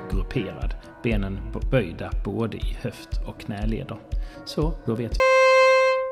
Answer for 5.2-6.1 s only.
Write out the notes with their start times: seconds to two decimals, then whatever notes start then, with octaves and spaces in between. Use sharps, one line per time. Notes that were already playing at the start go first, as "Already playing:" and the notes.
Already playing: C5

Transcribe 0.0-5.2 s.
grupperad. Benen böjda både i höft och knäleder. Så, då vet